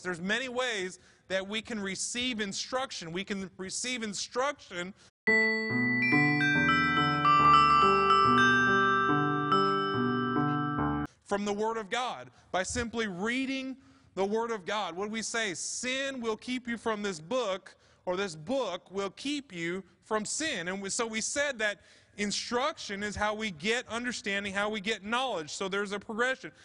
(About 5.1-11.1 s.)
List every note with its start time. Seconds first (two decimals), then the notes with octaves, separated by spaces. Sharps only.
5.27 A3 B6
5.70 B2
6.02 D7
6.12 D3 B6
6.41 G6
6.55 E2
6.69 E6
6.97 D3 E6
7.25 D6
7.39 D2
7.45 D6
7.54 E6
7.70 D6
7.82 G3 E6
8.10 E6
8.24 B2
8.38 G6
8.67 G3
9.09 D3
9.51 G3 E6
9.94 B2
10.36 D3
10.78 D2